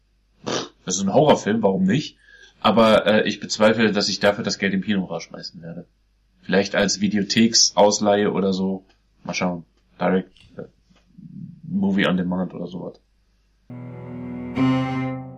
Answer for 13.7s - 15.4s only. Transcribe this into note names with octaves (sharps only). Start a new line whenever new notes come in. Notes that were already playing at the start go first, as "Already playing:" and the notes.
Already playing: E2 B2 F#3
C3 C4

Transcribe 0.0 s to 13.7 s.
pff, das ist ein Horrorfilm, warum nicht? Aber äh, ich bezweifle, dass ich dafür das Geld im Kino rausschmeißen werde. Vielleicht als Videotheksausleihe oder so. Mal schauen. Direct äh, Movie on Demand oder sowas.